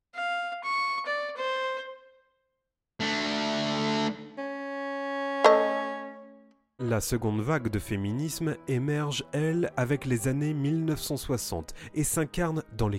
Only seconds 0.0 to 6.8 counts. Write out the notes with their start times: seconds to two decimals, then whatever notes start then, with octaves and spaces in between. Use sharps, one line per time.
0.14 F5
0.64 C#6
1.06 D5
1.36 C5
3.00 A3 D4
4.38 C#4
5.44 A3 D#5